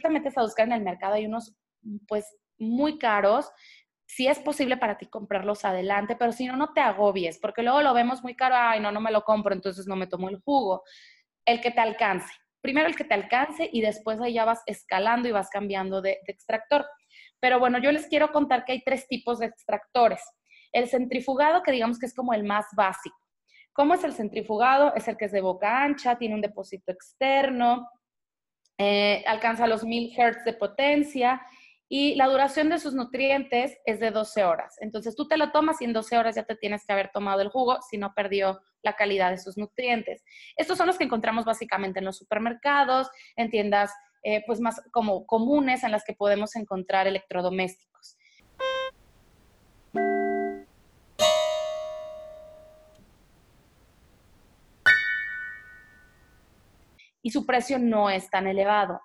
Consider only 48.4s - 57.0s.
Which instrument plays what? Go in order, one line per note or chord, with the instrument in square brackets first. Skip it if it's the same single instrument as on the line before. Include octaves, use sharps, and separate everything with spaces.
[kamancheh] C5
[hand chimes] A3 D4 G4 F5 G6 B6
[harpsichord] D5 D#5 F5 A#5 B5 C#6
[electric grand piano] F#6 A6 A#6 C#7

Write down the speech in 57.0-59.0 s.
Y su precio no es tan elevado.